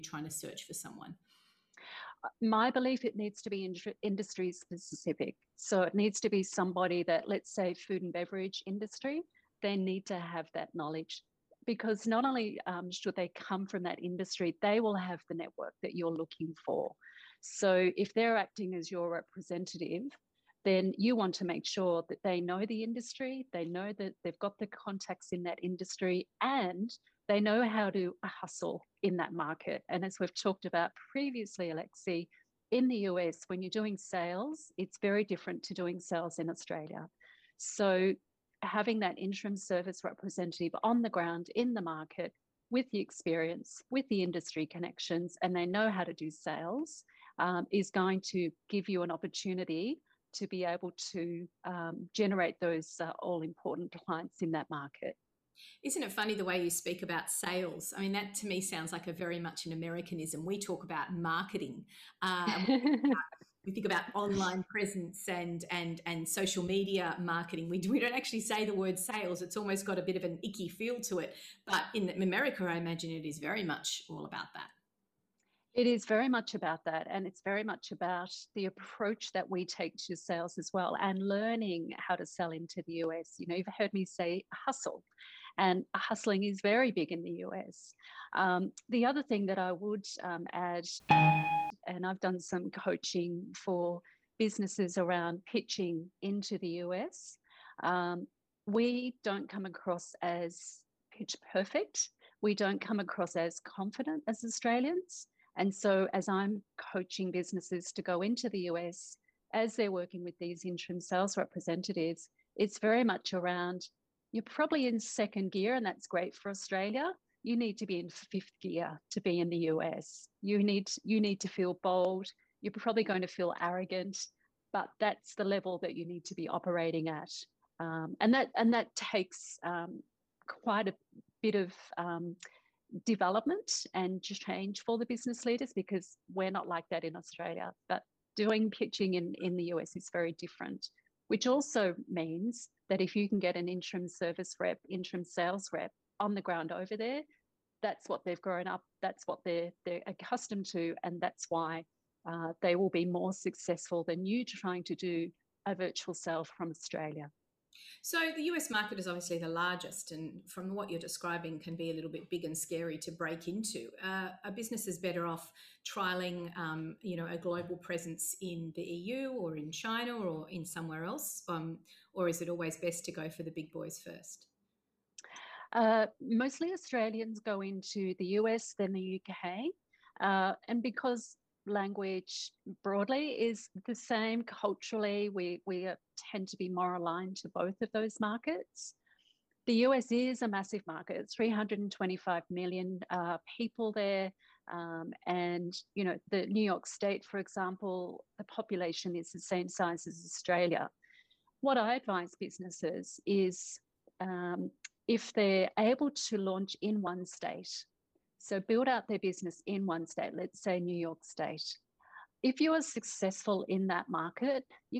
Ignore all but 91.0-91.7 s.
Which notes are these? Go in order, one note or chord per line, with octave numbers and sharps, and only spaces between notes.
D#3 G#5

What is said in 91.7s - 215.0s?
and I've done some coaching for businesses around pitching into the US, um, we don't come across as pitch perfect. We don't come across as confident as Australians. And so, as I'm coaching businesses to go into the US, as they're working with these interim sales representatives, it's very much around you're probably in second gear, and that's great for Australia. You need to be in fifth gear to be in the US. You need you need to feel bold you're probably going to feel arrogant, but that's the level that you need to be operating at. Um, and that and that takes um, quite a bit of um, development and change for the business leaders because we're not like that in Australia. But doing pitching in, in the US is very different, which also means that if you can get an interim service rep, interim sales rep on the ground over there, that's what they've grown up, that's what they're they're accustomed to, and that's why uh, they will be more successful than you trying to do a virtual sale from Australia. So the US market is obviously the largest, and from what you're describing, can be a little bit big and scary to break into. Uh, business is better off trialing, um, you know, a global presence in the EU or in China or in somewhere else, um, or is it always best to go for the big boys first? Uh, mostly Australians go into the US, then the UK, uh, and because language broadly is the same culturally. We, we tend to be more aligned to both of those markets. The US is a massive market, 325 million uh, people there. Um, and, you know, the New York State, for example, the population is the same size as Australia. What I advise businesses is um, if they're able to launch in one state, so build out their business in one state, let's say New York State. If you are successful in that market, you